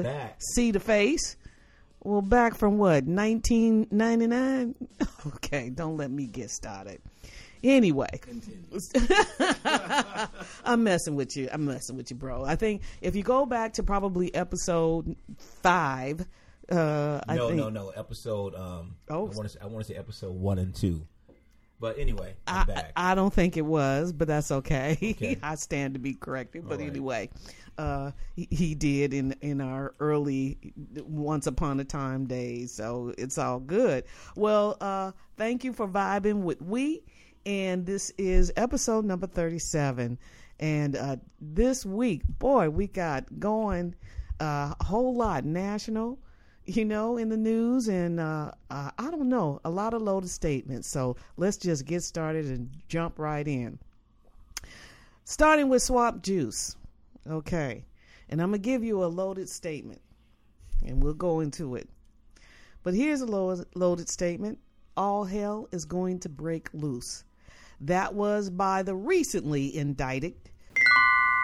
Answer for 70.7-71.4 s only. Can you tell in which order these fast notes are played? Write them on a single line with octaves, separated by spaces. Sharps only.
C7 B6 F#6 D6 C6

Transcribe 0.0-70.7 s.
to back. see the face. Well, back from what, 1999? Okay, don't let me get started. Anyway, I'm messing with you. I'm messing with you, bro. I think if you go back to probably episode five, uh, I no, think no, no. Episode. Um. Oh. I want to. I want to say episode one and two. But anyway, I'm I, back. I don't think it was, but that's okay. Okay. I stand to be corrected. But right. anyway, uh, he, he did in in our early once upon a time days, so it's all good. Well, uh, thank you for vibing with we, and this is episode number thirty seven. And uh, this week, boy, we got going uh, a whole lot national you know, in the news, and uh, uh, I don't know, a lot of loaded statements. So let's just get started and jump right in. Starting with swap juice. Okay. And I'm going to give you a loaded statement, and we'll go into it. But here's a lo- loaded statement All hell is going to break loose. That was by the recently indicted